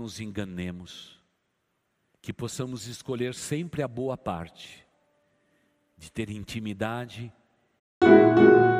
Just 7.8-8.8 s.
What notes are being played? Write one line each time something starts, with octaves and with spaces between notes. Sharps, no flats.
F#4
A#2 G#3 E4
A#2 G#3 F#4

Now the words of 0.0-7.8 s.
nos enganemos, que possamos escolher sempre a boa parte, de ter intimidade